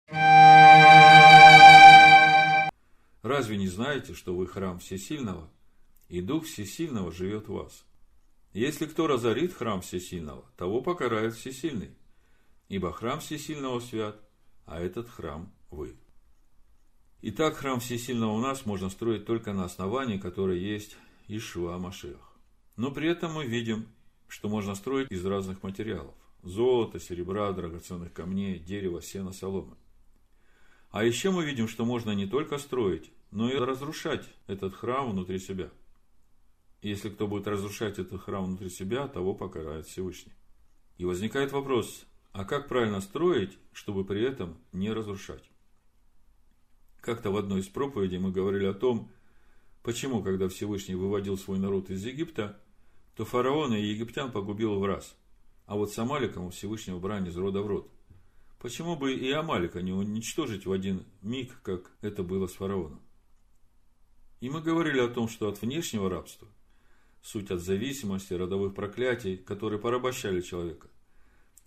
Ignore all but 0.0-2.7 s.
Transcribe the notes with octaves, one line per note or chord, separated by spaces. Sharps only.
D#3 G5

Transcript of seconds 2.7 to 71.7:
Разве не знаете, что вы храм Всесильного, и Дух Всесильного живет в вас? Если кто разорит храм Всесильного, того покарает Всесильный. Ибо храм Всесильного свят, а этот храм вы. Итак, храм Всесильного у нас можно строить только на основании, которое есть Ишуа Машех. Но при этом мы видим, что можно строить из разных материалов. Золото, серебра, драгоценных камней, дерева, сена, соломы. А еще мы видим, что можно не только строить, но и разрушать этот храм внутри себя– если кто будет разрушать этот храм внутри себя, того покарает Всевышний. И возникает вопрос, а как правильно строить, чтобы при этом не разрушать? Как-то в одной из проповедей мы говорили о том, почему, когда Всевышний выводил свой народ из Египта, то фараона и египтян погубил в раз, а вот с Амаликом у Всевышнего брань из рода в род. Почему бы и Амалика не уничтожить в один миг, как это было с фараоном? И мы говорили о том, что от внешнего рабства суть от зависимости, родовых проклятий, которые порабощали человека.